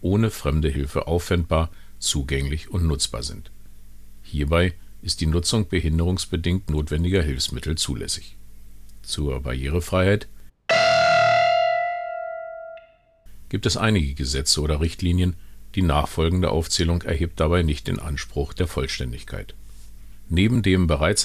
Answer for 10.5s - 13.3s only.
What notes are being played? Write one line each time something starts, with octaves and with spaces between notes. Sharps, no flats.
E5 F5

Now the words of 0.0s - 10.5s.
ohne fremde Hilfe auffindbar, zugänglich und nutzbar sind. Hierbei ist die Nutzung behinderungsbedingt notwendiger Hilfsmittel zulässig. Zur Barrierefreiheit